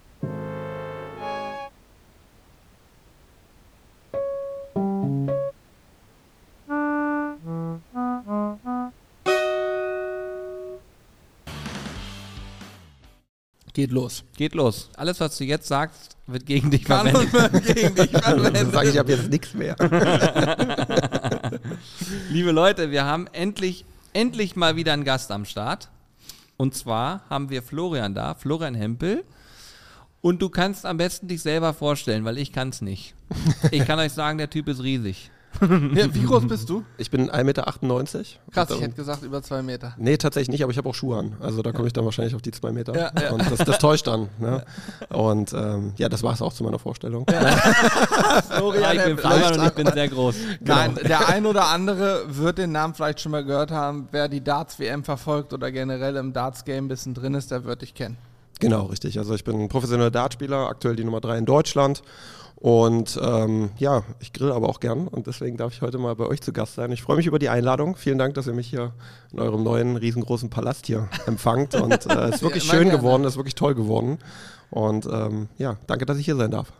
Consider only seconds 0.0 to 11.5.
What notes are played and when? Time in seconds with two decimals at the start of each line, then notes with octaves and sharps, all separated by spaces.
0.23 G#1 F#2 C#3 A4 C5
1.19 G#3 C#5 G#5
4.14 C#5
4.76 G3
5.03 C#3
5.28 C#5
6.69 D4
7.40 E3
7.94 B3
8.24 G#3
8.65 B3
9.26 F#4 D#5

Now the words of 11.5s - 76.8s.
Geht los. Geht los. Alles, was du jetzt sagst, wird gegen dich Kann verwendet. wird gegen dich verwendet. sage ich ab jetzt nichts mehr. Liebe Leute, wir haben endlich, endlich mal wieder einen Gast am Start. Und zwar haben wir Florian da, Florian Hempel. Und du kannst am besten dich selber vorstellen, weil ich kann es nicht. Ich kann euch sagen, der Typ ist riesig. Ja, wie groß bist du? Ich bin 1,98 Meter. Krass, ich hätte gesagt über zwei Meter. Nee, tatsächlich nicht, aber ich habe auch Schuhe an. Also da komme ich dann wahrscheinlich auf die 2 Meter. Ja, ja. Und das, das täuscht dann. Ne? Und ähm, ja, das war es auch zu meiner Vorstellung. Ja, ich bin Florian und ich bin sehr groß. Nein, der ein oder andere wird den Namen vielleicht schon mal gehört haben. Wer die Darts-WM verfolgt oder generell im Darts-Game ein bisschen drin ist, der wird dich kennen. Genau, richtig. Also ich bin ein professioneller Dartspieler, aktuell die Nummer 3 in Deutschland. Und ähm, ja, ich grill aber auch gern und deswegen darf ich heute mal bei euch zu Gast sein. Ich freue mich über die Einladung. Vielen Dank, dass ihr mich hier in eurem neuen riesengroßen Palast hier empfangt. Und äh, es ist wirklich immer schön gerne. geworden, es ist wirklich toll geworden. Und ähm, ja, danke, dass ich hier sein darf.